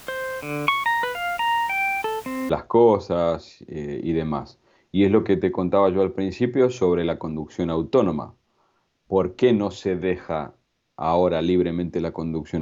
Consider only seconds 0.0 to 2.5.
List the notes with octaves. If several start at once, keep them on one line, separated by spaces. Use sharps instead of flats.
C5
D3
C#6
A#5
B4
F5
A#5
G5
A4
C4